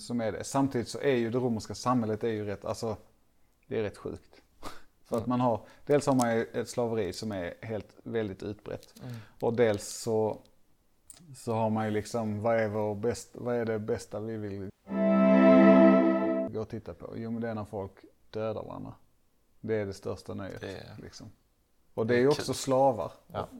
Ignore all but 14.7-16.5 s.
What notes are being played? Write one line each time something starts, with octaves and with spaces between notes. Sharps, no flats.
G3 C4 E4 A4 E5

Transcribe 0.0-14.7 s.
som är det. Samtidigt så är ju det romerska samhället är ju rätt, alltså det är rätt sjukt. För att man har, dels har man ju ett slaveri som är helt, väldigt utbrett. Mm. Och dels så, så har man ju liksom, vad är, vår bäst, vad är det bästa vi vill